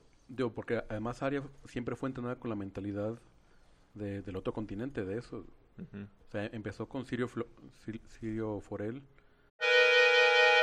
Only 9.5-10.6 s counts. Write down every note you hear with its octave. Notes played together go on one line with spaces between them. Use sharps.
A#4 B4 D#5 G#5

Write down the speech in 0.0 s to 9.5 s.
Digo, porque además Arya siempre fue entrenada con la mentalidad de- del otro continente, de eso. O sea, empezó con Sirio, Flo- Sirio Forel,